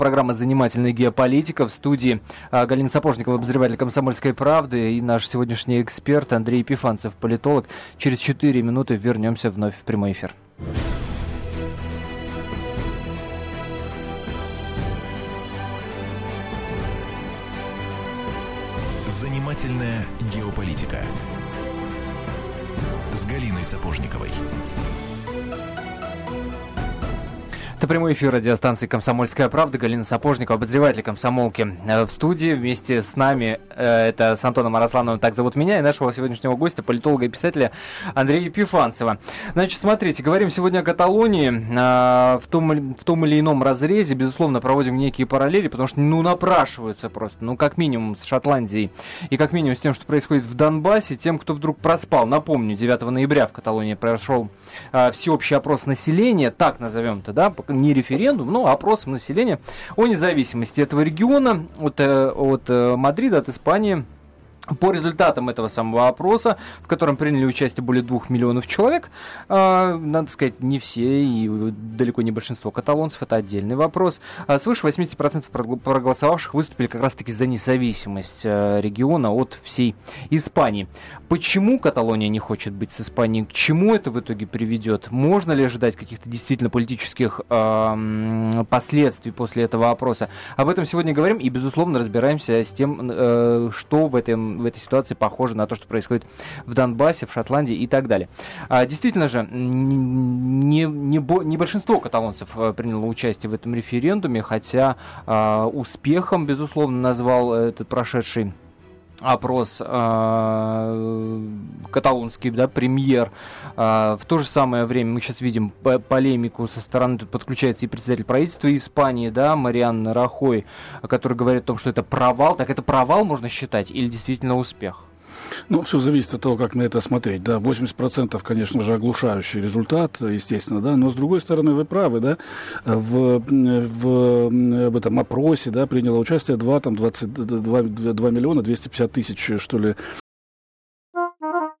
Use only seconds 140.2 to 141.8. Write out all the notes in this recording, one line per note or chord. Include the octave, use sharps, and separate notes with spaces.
F4
D#4
F4
D#4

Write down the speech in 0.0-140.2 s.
программа «Занимательная геополитика». В студии а, Галина Сапожникова, обозреватель «Комсомольской правды» и наш сегодняшний сегодняшний эксперт Андрей Епифанцев, политолог. Через 4 минуты вернемся вновь в прямой эфир. Занимательная геополитика с Галиной Сапожниковой. Это прямой эфир радиостанции «Комсомольская правда». Галина Сапожникова, обозреватель комсомолки э, в студии. Вместе с нами, э, это с Антоном Араслановым, так зовут меня, и нашего сегодняшнего гостя, политолога и писателя Андрея Епифанцева. Значит, смотрите, говорим сегодня о Каталонии э, в том, в том или ином разрезе. Безусловно, проводим некие параллели, потому что, ну, напрашиваются просто, ну, как минимум с Шотландией и как минимум с тем, что происходит в Донбассе, тем, кто вдруг проспал. Напомню, 9 ноября в Каталонии прошел всеобщий опрос населения, так назовем это, да, не референдум, но опросом населения о независимости этого региона от, э, от э, Мадрида, от Испании по результатам этого самого опроса, в котором приняли участие более двух миллионов человек, э, надо сказать, не все и далеко не большинство каталонцев, это отдельный вопрос, э, свыше 80% проголосовавших выступили как раз-таки за независимость э, региона от всей Испании. Почему Каталония не хочет быть с Испанией? К чему это в итоге приведет? Можно ли ожидать каких-то действительно политических э, последствий после этого опроса? Об этом сегодня говорим и, безусловно, разбираемся с тем, э, что в этом в этой ситуации похоже на то, что происходит в Донбассе, в Шотландии и так далее. А, действительно же, не, не, не большинство каталонцев э, приняло участие в этом референдуме, хотя а, успехом, безусловно, назвал этот прошедший опрос э, каталонский, да, премьер. Э, в то же самое время мы сейчас видим полемику со стороны, тут подключается и председатель правительства Испании, да, Мариан Рахой, который говорит о том, что это провал. Так это провал можно считать или действительно успех? Ну, все зависит от того, как на это смотреть. Да, 80% конечно же, оглушающий результат, естественно, да, но с другой стороны, вы правы, да, в, в, в этом опросе, да, приняло участие 2, там, 22, 2 миллиона 250 тысяч, что ли,